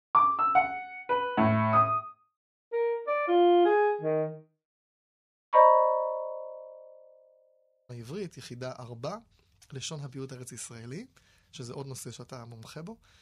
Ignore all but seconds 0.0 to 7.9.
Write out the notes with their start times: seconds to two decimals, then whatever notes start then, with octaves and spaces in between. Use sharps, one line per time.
0.15 D6
0.39 E6
0.55 F#5
1.09 B4
1.37 A2
1.73 D#6
2.73 A#4
3.07 D5
3.28 F4
3.65 G#4
4.01 D#3
5.53 C5 D5 D#5 A#5 B5 C#6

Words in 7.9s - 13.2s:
העברית, יחידה 4, לשון הפיוט הארץ-ישראלי, שזה עוד נושא שאתה מומחה בו.